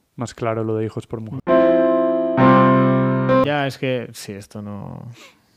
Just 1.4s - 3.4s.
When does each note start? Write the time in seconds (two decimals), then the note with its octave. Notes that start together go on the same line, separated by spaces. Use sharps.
1.47 F3 C4 E4
2.37 C3 G3 C4 F4
3.29 C4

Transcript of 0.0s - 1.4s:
más claro lo de hijos por mujer.